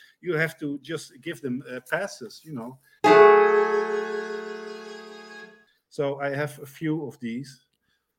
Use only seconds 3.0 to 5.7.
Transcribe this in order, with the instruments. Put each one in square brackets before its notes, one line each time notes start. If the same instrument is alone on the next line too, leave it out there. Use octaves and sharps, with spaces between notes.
[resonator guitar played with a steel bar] F#3 A3 G#4